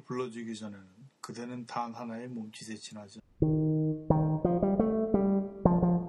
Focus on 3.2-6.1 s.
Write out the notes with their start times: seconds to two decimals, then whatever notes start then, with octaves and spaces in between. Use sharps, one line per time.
3.42 D#3
4.10 D#3
4.44 F3
4.62 G3
4.79 A3
5.14 G3
5.65 F3
5.82 F3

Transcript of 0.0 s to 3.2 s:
불러주기 전에는 그대는 단 하나의 몸짓에 지나지